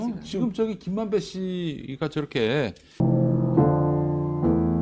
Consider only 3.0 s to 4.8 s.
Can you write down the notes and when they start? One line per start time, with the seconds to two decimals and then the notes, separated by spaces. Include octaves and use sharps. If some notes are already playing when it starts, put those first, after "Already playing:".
Already playing: F1 F2 E3
3.57 F2 D3 F3
4.43 E2 E3 A3 E4